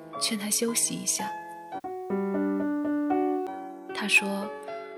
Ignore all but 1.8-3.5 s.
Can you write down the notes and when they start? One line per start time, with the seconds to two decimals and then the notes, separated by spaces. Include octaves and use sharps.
1.84 F#4
2.10 G3
2.34 D4
2.60 D4
2.84 D4
3.10 F#4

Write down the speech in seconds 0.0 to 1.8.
劝他休息一下。